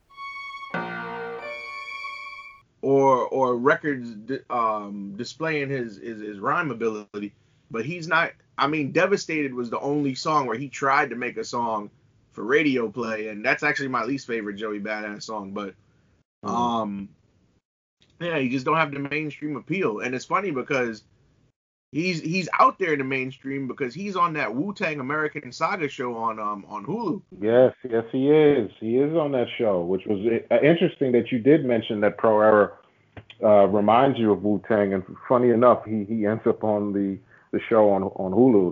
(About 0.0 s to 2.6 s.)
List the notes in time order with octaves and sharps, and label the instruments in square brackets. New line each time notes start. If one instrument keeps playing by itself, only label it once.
[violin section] C#6
[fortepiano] A#1 [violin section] A#3
[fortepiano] D5 [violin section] C#6 D7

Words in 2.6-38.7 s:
or or records um, displaying his, his his rhyme ability, but he's not. I mean, "Devastated" was the only song where he tried to make a song for radio play, and that's actually my least favorite Joey Badass song. But mm. um, yeah, he just don't have the mainstream appeal, and it's funny because he's he's out there in the mainstream because he's on that Wu Tang American Saga show on um on Hulu. Yes, yes he is. He is on that show, which was uh, interesting that you did mention that Pro Era uh, reminds you of Wu Tang, and funny enough, he he ends up on the the show on on Hulu.